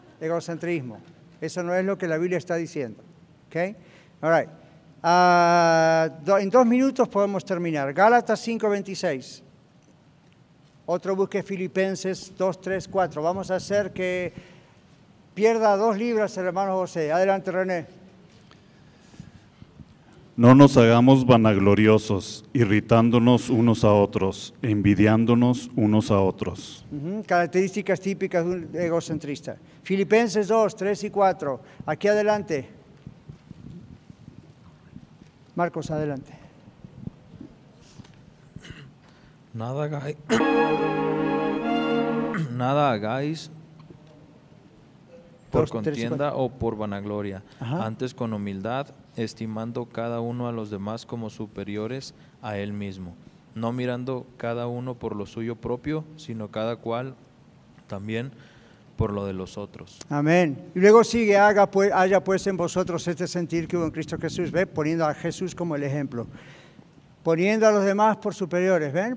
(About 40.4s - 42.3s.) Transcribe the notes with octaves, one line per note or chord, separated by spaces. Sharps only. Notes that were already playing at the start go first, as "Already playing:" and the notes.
Already playing: D#3 A#3 C#4 G#5
D#3 G#3 C#4
G#5
D#3 A#3 C#4 F5